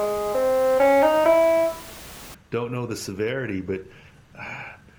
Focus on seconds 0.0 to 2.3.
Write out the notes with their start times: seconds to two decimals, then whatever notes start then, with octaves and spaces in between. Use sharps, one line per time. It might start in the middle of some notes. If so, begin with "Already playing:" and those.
Already playing: G#3
0.34 C4
0.80 C#4
1.02 D#4
1.25 E4